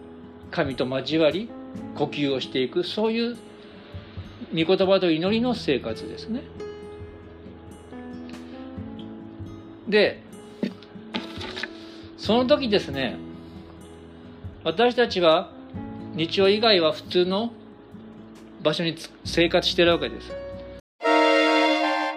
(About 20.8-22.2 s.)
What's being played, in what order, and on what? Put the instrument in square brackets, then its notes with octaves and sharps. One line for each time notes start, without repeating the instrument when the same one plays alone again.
[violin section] D#4 C#5 F5 [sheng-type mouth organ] A#4 E5 A#5
[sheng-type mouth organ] G5 A5 C6